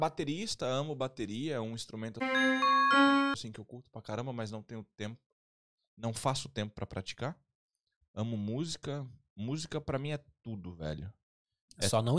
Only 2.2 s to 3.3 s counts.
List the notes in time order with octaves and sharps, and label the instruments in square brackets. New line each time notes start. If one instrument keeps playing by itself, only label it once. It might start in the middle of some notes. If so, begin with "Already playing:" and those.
Already playing: [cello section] C4
[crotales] G#6
C#6
[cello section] C#4 [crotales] F6